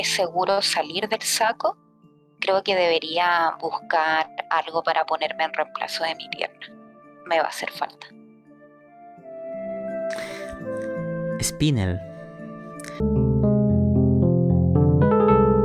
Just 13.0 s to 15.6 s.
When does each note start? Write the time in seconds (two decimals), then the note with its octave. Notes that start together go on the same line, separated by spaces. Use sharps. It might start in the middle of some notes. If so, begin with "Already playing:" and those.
Already playing: D2 G#3 A4
13.16 C3
13.43 G#3
13.70 F2
13.96 C3
14.22 F3
14.50 F2
14.75 D3
15.02 G#3 B4
15.11 A4
15.20 G#4
15.28 C2 A4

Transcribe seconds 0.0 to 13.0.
es seguro salir del saco, creo que debería buscar algo para ponerme en reemplazo de mi pierna. Me va a hacer falta. Spinel.